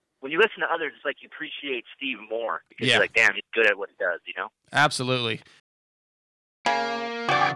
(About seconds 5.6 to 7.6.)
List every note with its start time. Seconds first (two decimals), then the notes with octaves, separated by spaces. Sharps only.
6.66 C#3 A#3
7.29 C#3 E3 F#4 D5 G5 G#5 D6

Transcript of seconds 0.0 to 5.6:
when you listen to others. It's like you appreciate Steve more because yeah. you're like, damn, he's good at what he does. You know? Absolutely.